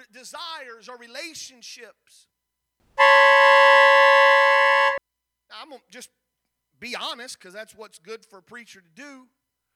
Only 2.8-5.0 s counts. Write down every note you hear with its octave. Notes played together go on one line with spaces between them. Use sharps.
C#5 A5 B5 C6